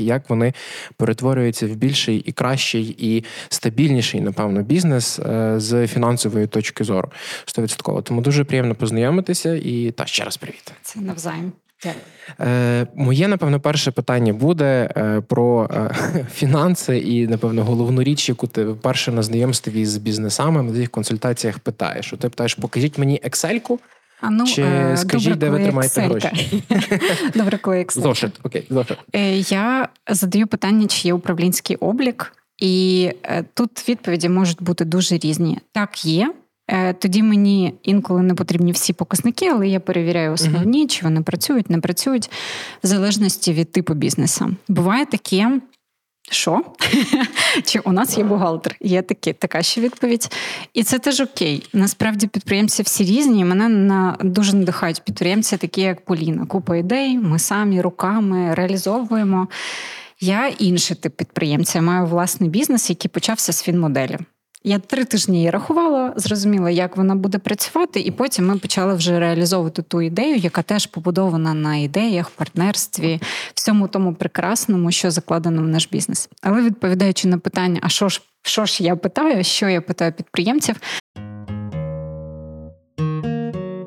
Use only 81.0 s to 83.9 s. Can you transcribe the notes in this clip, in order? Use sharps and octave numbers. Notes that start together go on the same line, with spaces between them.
G#2
G#2
D#2
D#3
A#3
F#3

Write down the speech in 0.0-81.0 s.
як вони перетворюються в більший і кращий, і стабільніший, напевно, бізнес е, з фінансової точки зору. 100%. Тому дуже приємно познайомитися. І та ще раз привіт. Це навзаєм. Е, Моє, напевно, перше питання буде е, про е, фінанси і, напевно, головну річ, яку ти вперше на знайомстві з бізнесами на цих консультаціях питаєш. Ти питаєш, покажіть мені Excel-ку, а ну, Чи е, скажіть, добре, де ви тримаєте Excel-ка. гроші? Добре, коли Excel. Зошит, окей, зошит. Е, Я задаю питання, чи є управлінський облік, і тут відповіді можуть бути дуже різні. Так, є. Е, Тоді мені інколи не потрібні всі показники, але я перевіряю основні, чи вони працюють, не працюють, в залежності від типу бізнесу. Буває таке. Що? Чи у нас є бухгалтер? Є такі, така ще відповідь. І це теж окей. Насправді підприємці всі різні. і Мене на дуже надихають підприємці, такі як Поліна. Купа ідей, ми самі руками реалізовуємо. Я інший тип підприємця. Я маю власний бізнес, який почався з фінмоделі. Я три тижні її рахувала, зрозуміла, як вона буде працювати, і потім ми почали вже реалізовувати ту ідею, яка теж побудована на ідеях, партнерстві, всьому тому прекрасному, що закладено в наш бізнес. Але відповідаючи на питання, а що ж що ж я питаю, що я питаю підприємців?